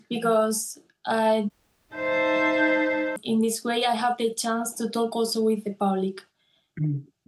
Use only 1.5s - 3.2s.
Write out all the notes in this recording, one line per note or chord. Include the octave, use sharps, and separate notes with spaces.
D#4 C5 E5 A5 G6